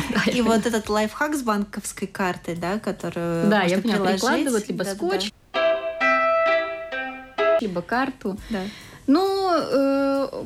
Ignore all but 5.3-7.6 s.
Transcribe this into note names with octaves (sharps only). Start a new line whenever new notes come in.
E4 G4 C5
C4 E5
E4 G4
C4
E4 G#4